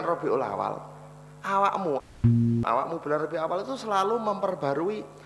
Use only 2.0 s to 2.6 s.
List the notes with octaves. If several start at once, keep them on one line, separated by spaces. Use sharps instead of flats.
A#2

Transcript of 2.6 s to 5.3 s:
awakmu bulan Rabiul Awal itu selalu memperbarui